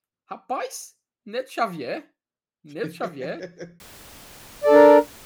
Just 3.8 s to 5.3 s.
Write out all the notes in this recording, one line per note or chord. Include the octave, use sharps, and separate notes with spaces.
D4 A4 A#4 D5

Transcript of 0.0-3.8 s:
Rapaz, Neto Xavier? Neto Xavier?